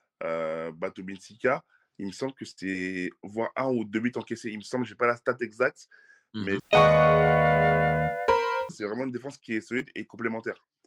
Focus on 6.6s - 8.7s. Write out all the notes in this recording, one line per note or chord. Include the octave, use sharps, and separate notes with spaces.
D#2 G#3 B4 D5 D#5 F5 F#5 C#6
A#4 C5 B5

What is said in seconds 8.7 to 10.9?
c'est vraiment une défense qui est solide et complémentaire.